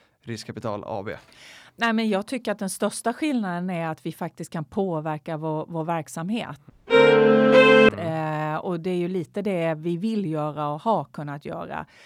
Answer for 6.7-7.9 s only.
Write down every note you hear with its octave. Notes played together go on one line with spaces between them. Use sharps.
D3 A3 C4 A#4
C5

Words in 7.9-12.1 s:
Eh, och det är ju lite det vi vill göra och har kunnat göra.